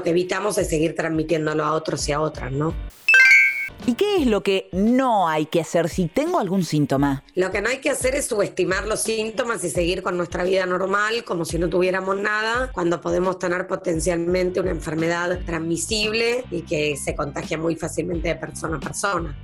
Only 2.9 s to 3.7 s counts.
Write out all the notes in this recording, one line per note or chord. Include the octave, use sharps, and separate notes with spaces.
E7
G6
C7
D7
C#7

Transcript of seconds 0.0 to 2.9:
que evitamos es seguir transmitiéndolo a otros y a otras, ¿no?